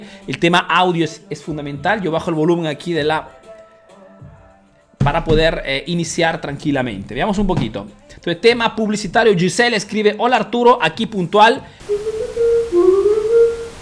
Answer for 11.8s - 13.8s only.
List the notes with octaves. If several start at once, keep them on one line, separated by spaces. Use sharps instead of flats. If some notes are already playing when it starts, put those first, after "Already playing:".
G#4
A4
B4
A#4
F4
F#4
G4
G#4
A4
A#4